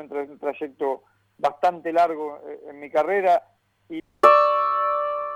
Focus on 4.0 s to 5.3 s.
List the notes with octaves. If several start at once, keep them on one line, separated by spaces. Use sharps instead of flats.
D5 C#6 E6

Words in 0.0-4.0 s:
un trayecto bastante largo eh, en mi carrera y